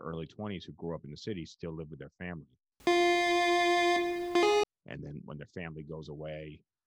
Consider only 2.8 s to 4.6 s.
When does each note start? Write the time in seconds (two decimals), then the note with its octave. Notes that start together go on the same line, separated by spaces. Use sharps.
2.87 F4
4.35 F4
4.43 G#4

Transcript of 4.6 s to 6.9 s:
And then when their family goes away,